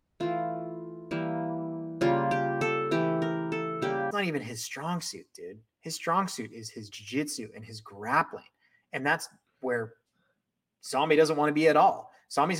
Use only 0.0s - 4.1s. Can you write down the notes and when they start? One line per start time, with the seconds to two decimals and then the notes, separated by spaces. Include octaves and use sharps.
0.20 E3 A3 F4
1.11 E3 G3 A#3
2.01 C#3 G3 A#3 F4
2.31 G4
2.61 A4
2.91 E3 A3 G4
3.22 A#4
3.52 A4
3.82 C#3 G3 A#3 G4